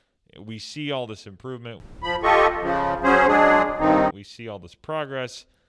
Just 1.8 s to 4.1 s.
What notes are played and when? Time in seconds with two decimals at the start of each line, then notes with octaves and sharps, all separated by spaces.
2.03 F3 B5
2.23 F4 G4 A4 D#5 C#6
2.62 C#3 F3
3.04 F#3 C#4 G#4 C5
3.27 F#3 G#3 D4 G#4
3.80 G2 D#3 C4 D#4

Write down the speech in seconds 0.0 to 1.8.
We see all this improvement.